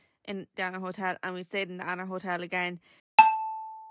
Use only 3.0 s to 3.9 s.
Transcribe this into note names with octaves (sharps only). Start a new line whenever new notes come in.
A5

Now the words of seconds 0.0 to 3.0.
in the Anner Hotel, and we stayed in the Anner Hotel again